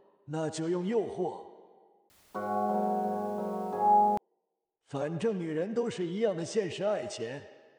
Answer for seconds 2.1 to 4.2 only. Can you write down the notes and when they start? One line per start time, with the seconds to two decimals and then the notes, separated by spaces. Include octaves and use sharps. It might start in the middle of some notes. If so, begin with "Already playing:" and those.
2.34 G#2 F#4
2.69 F#3
2.74 A#3
3.04 G#2
3.38 F#3 A#3
3.72 G#2 G#4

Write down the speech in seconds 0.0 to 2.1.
那就用诱惑。